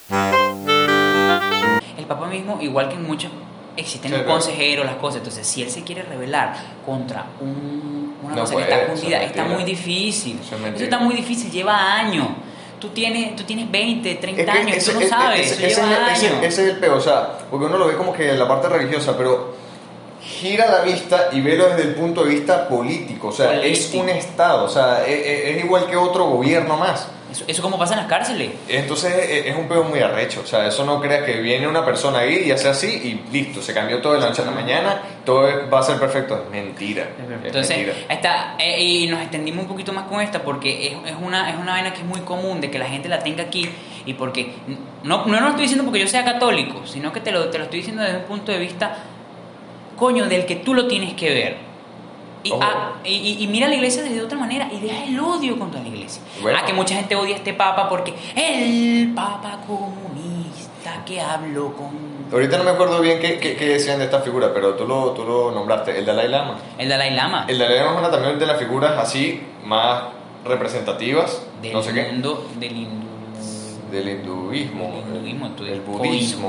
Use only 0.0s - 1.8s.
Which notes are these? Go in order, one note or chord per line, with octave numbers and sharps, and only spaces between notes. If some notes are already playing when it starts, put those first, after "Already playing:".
G2
C5
G2
D3
A4
G2 G4
G2
F4
G2 G4
A4
A2 A#4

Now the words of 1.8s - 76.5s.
el Papa mismo, igual que en muchos, existen Sí, los consejeros, las cosas. Entonces, si él se quiere rebelar contra un- una No cosa puede, que está escondida, está muy difícil. Eso es Eso, mentira. está muy difícil, lleva años. Tú tienes, tú tienes 20, 30 Es que años, ese- tú no sabes, ese- eso ese, lleva es- ese- años. ese es el peor, o sea, porque uno lo ve como que la parte religiosa, pero gira la vista y velo desde el punto de vista político, o sea, es un Estado, o sea, es, es- es igual que otro gobierno más. Eso, eso como pasa en las cárceles. Entonces e- es un pedo muy arrecho, o sea, eso no creas que viene una persona ahí y hace así y listo, se cambió todo de la noche a la mañana, todo va a ser perfecto, es mentira. es Entonces, mentira. esta, eh, y nos extendimos un poquito más con esta porque es, es, una, es una vaina que es muy común de que la gente la tenga aquí y porque no, no lo estoy diciendo porque yo sea católico, sino que te lo, te lo estoy diciendo desde un punto de vista, coño, del que tú lo tienes que ver. Y, ah, y, mira la iglesia de otra manera y deja el odio contra la iglesia. Bueno. Ah, que mucha gente odia a este papa porque el papa comunista que habló con Ahorita no me acuerdo bien qué, qué- qué decían de esta figura, pero tú lo, tú lo nombraste, el Dalai Lama. el Dalai Lama. El Dalai Lama es una también de las figuras así más representativas, del no sé qué, mundo del hindú. Del hinduismo, El hinduismo, el el budismo.